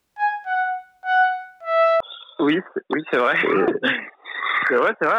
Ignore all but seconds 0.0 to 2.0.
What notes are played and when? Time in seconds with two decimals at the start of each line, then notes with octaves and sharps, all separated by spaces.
0.18 G#5
0.46 F#5
1.05 F#5
1.63 E5